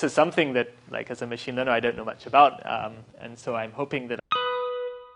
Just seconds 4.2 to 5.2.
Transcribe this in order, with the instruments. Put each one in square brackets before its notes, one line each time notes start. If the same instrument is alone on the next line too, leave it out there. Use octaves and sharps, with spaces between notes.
[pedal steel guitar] B4 D#6